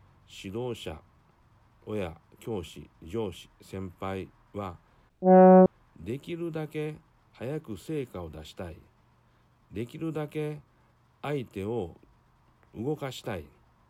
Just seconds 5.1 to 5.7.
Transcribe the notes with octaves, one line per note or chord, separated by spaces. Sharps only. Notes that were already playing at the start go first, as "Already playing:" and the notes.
F#3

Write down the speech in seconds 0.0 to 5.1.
指導者親教師上司先輩は